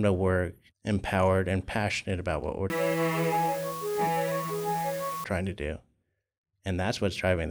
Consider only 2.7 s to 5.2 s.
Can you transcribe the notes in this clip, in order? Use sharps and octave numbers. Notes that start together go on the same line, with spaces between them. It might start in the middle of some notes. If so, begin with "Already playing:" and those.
Already playing: E3
C#5
C#6
G#4
G#5
C#5
C#6
G#4
E3 G#5
C#5
C#6
G#4
E3 G#5
C#5
C#6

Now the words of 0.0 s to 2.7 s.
to work empowered and passionate about what we're